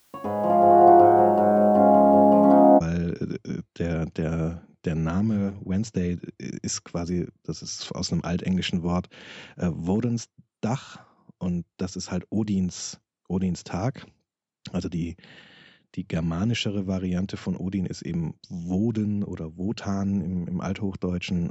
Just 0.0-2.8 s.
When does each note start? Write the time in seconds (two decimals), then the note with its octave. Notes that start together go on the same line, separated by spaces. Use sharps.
0.14 C#5
0.24 G#2 G#4 B4
0.43 F3
0.49 F4 G#4
0.62 G#2 G#4
0.70 F#4
0.79 F3 F4
0.87 D#4 F#4
0.99 G#2
1.18 F#3
1.38 G#2
1.57 F#3
1.74 G#2 C#4 F4
1.94 F3
2.13 G#2
2.32 F3
2.43 C#4
2.50 G#2 B3 D#4